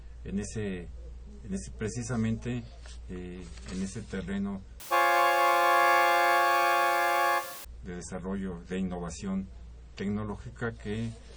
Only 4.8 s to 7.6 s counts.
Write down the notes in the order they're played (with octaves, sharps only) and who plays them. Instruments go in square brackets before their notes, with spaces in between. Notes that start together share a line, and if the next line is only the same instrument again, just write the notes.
[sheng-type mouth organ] F4 C5 C#5 G#5 C#6 D6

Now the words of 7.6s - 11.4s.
de desarrollo, de innovación tecnológica que,